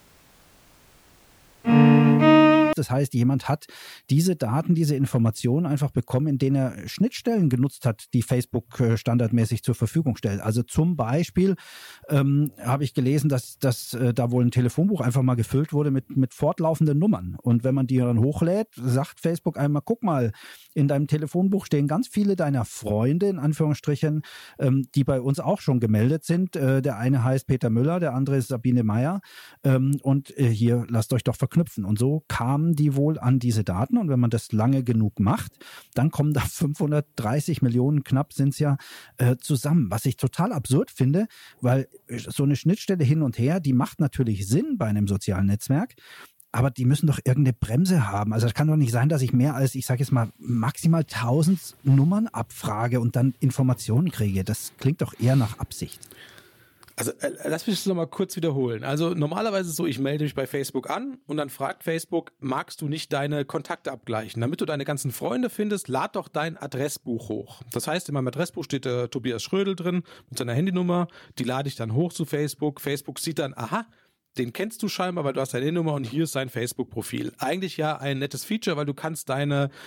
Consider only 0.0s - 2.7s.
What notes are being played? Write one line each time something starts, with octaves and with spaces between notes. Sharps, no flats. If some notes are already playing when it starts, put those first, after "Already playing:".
D3 A#3
D#4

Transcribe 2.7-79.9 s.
Das heißt, jemand hat diese Daten, diese Informationen einfach bekommen, in denen er Schnittstellen genutzt hat, die Facebook äh, standardmäßig zur Verfügung stellt. Also zum Beispiel ähm, habe ich gelesen, dass, dass äh, da wohl ein Telefonbuch einfach mal gefüllt wurde mit, mit fortlaufenden Nummern. Und wenn man die dann hochlädt, sagt Facebook einmal, guck mal, in deinem Telefonbuch stehen ganz viele deiner Freunde, in Anführungsstrichen, ähm, die bei uns auch schon gemeldet sind. Äh, der eine heißt Peter Müller, der andere ist Sabine Meyer. Ähm, und äh, hier lasst euch doch verknüpfen. Und so kamen die wohl an diese Daten. Und wenn man das lange genug macht, dann kommen da 530 Millionen knapp sind's ja äh, zusammen. Was ich total absurd finde, weil so eine Schnittstelle hin und her, die macht natürlich Sinn bei einem sozialen Netzwerk. Aber die müssen doch irgendeine Bremse haben. Also es kann doch nicht sein, dass ich mehr als, ich sage jetzt mal, maximal 1000 Nummern abfrage und dann Informationen kriege. Das klingt doch eher nach Absicht. Also äh, lass mich das nochmal kurz wiederholen. Also normalerweise ist so, ich melde mich bei Facebook an und dann fragt Facebook, magst du nicht deine Kontakte abgleichen? Damit du deine ganzen Freunde findest, lad doch dein Adressbuch hoch. Das heißt, in meinem Adressbuch steht der Tobias Schrödel drin mit seiner Handynummer. Die lade ich dann hoch zu Facebook. Facebook sieht dann, aha, den kennst du scheinbar, weil du hast deine Nummer und hier ist sein Facebook-Profil. Eigentlich ja ein nettes Feature, weil du kannst deine,